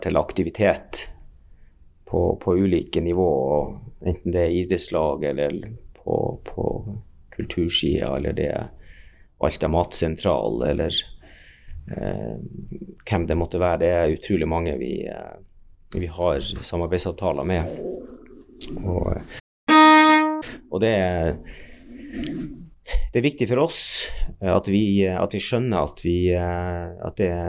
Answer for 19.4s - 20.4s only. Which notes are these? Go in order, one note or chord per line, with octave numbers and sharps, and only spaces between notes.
D#4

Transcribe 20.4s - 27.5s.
og det er det er viktig for oss at vi, at vi skjønner at, vi, at det,